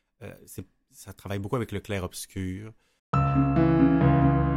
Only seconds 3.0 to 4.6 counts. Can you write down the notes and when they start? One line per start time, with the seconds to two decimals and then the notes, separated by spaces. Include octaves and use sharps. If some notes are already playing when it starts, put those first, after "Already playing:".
3.13 C#2 E6
3.35 C#3
3.56 E3
3.79 C#3
4.01 C#2
4.22 C#3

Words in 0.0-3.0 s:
euh, ça travaille beaucoup avec le clair-obscur